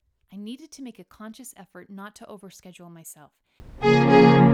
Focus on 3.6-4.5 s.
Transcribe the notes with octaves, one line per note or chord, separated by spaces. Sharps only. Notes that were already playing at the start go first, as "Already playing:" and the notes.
C#3 F3 A#3 G#4
G#4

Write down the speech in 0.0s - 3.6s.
I needed to make a conscious effort not to overschedule myself,